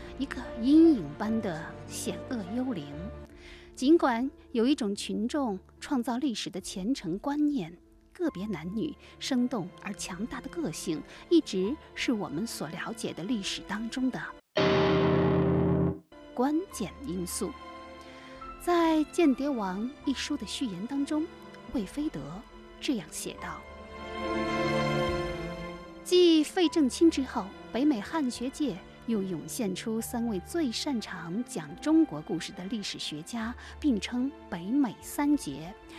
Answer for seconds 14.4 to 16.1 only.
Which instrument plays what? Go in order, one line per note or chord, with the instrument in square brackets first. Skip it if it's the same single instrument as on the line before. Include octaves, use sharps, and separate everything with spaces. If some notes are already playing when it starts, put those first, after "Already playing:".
[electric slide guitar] F2 C#3 G#3 D#4 G4 D#5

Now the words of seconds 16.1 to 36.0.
关键因素。在《间谍王》一书的序言当中，魏飞德这样写道：“继费正清之后，北美汉学界。”又涌现出三位最擅长讲中国故事的历史学家，并称“北美三杰”。